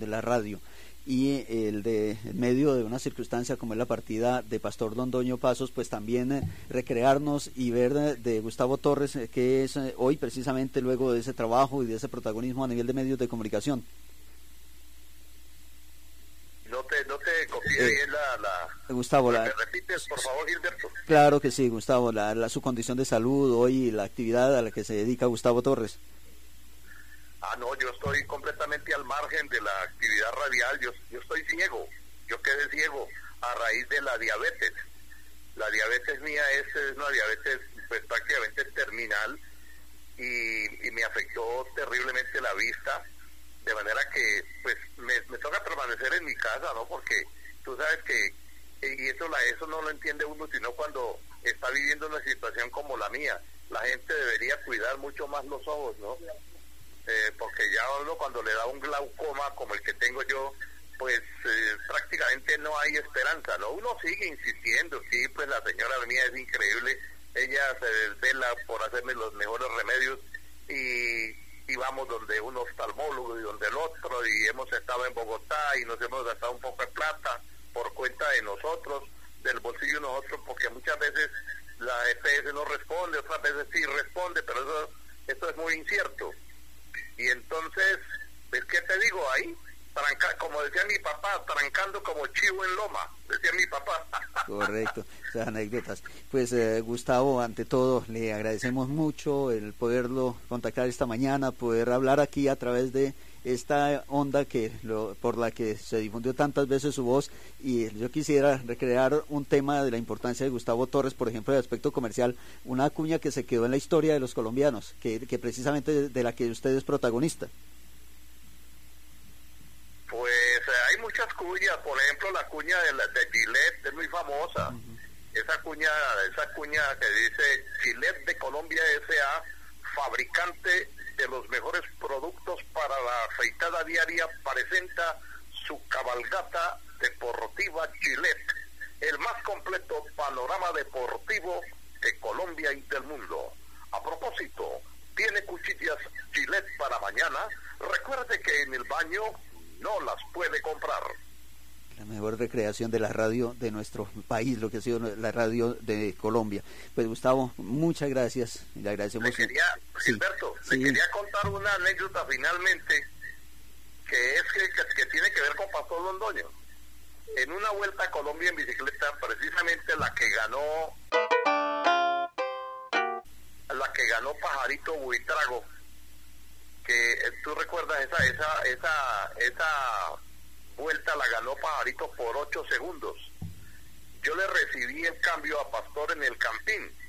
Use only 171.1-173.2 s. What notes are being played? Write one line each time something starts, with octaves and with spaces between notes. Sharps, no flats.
A3 B4 D#5
A#4 B4
A3 D4 G5
C#3 F4
G4 C5
A#3 F#4 G4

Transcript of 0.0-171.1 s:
de la radio, y el de en medio de una circunstancia como es la partida de Pastor Dondoño Pasos, pues también eh, recrearnos y ver de, Gustavo Torres, eh, que es eh, hoy precisamente luego de ese trabajo y de ese protagonismo a nivel de medios de comunicación. No te, no te copié eh, bien la, la, Gustavo, la, repites, por favor, Gilberto? Claro que sí, Gustavo, la, la, su condición de salud hoy, la actividad a la que se dedica Gustavo Torres. Ah, no, yo estoy completamente al margen de la actividad radial, yo, yo estoy ciego, yo quedé ciego a raíz de la diabetes. La diabetes mía es, es una diabetes pues prácticamente terminal y, y me afectó terriblemente la vista de manera que pues me, toca permanecer en mi casa, ¿no? Porque tú sabes que, y eso, la, eso no lo entiende uno, sino cuando está viviendo una situación como la mía, la gente debería cuidar mucho más los ojos, ¿no? Eh, porque ya uno cuando le da un glaucoma como el que tengo yo, pues eh, prácticamente no hay esperanza, ¿no? Uno sigue insistiendo, sí, pues la señora mía es increíble, ella se desvela por hacerme los mejores remedios y y vamos donde un oftalmólogo y donde el otro y hemos estado en Bogotá y nos hemos gastado un poco de plata por cuenta de nosotros, del bolsillo de nosotros, porque muchas veces la EPS no responde, otras veces sí responde, pero eso, eso es muy incierto. Y entonces, pues, ¿qué te digo? Ahí como decía mi papá, trancando como chivo en loma, decía mi papá. Correcto, anécdotas. Pues eh, Gustavo, ante todo, le agradecemos mucho el poderlo contactar esta mañana, poder hablar aquí a través de esta onda que lo, por la que se difundió tantas veces su voz y yo quisiera recrear un tema de la importancia de Gustavo Torres, por ejemplo, de aspecto comercial, una cuña que se quedó en la historia de los colombianos, que precisamente de la que usted es protagonista. Pues eh, hay muchas cuñas, por ejemplo la cuña de, la, de Gillette es muy famosa. Esa cuña, esa cuña que dice Gillette de Colombia S.A., fabricante de los mejores productos para la afeitada diaria, presenta su cabalgata deportiva Gillette, el más completo panorama deportivo de Colombia y del mundo. A propósito, tiene cuchillas Gillette para mañana. Recuerde que en el baño no las puede comprar. La mejor recreación de la radio de nuestro país, lo que ha sido la radio de Colombia. Pues Gustavo, muchas gracias. Le agradecemos. Le quería, Sí, Gilberto, sí. le quería contar una anécdota finalmente que es que, que, que tiene que ver con Pastor Londoño. En una vuelta a Colombia en bicicleta, precisamente la que ganó,